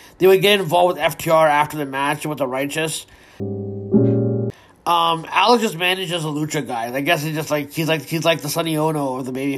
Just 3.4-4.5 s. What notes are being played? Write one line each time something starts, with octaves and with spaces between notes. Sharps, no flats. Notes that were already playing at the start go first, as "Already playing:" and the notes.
Already playing: G#2 G3 C#4 G4
A#2 G#3 C#4 G4